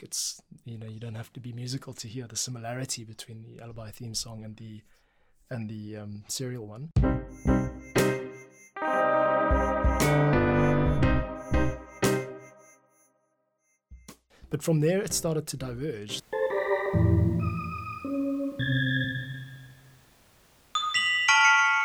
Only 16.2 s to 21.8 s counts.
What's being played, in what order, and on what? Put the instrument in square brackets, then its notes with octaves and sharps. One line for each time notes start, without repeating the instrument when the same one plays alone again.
[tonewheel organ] A4 C5 A5
G4 D5 A#5 B5
F2 A2 E3
D#6
C#4
C3 G#6 A6
[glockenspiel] D#6
B6 F7 F#7
A5 C#6 F6 B6 D7 F#7
C#7